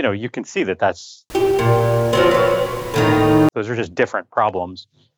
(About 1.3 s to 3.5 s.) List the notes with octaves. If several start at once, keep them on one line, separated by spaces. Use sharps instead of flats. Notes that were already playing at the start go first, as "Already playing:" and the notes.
G4
A#2
F3 F#3 C4
B4 C#5
A2 D#3 D#4